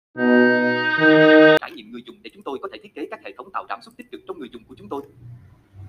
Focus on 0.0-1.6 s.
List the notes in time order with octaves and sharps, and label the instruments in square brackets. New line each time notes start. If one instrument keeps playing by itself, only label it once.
[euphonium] B2 [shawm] D#4
[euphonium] D#3